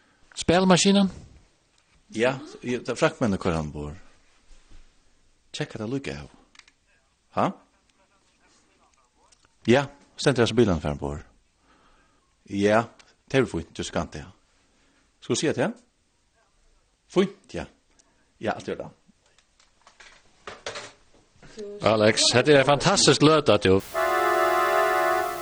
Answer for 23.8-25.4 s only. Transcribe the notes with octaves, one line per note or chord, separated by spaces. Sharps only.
F4 F#4 G#4 D5 E5 F5